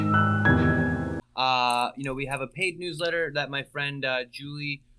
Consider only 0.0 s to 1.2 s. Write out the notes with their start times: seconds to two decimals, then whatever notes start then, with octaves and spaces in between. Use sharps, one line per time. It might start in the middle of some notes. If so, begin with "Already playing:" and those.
Already playing: G#2 D#3 E6
0.14 F#6
0.45 E2 C3 D#3 G#6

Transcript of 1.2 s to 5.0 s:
uh, you know, we have a paid newsletter that my friend uh, Julie